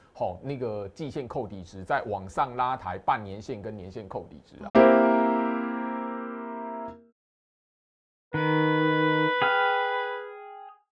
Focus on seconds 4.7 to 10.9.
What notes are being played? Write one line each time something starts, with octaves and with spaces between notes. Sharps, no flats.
A#3 C4 E4 G4 A#4 C5
D#3 B4
G#4 G5 F6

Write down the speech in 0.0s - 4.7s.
好，那个季线扣底值在往上拉抬，半年线跟年线扣底值啊。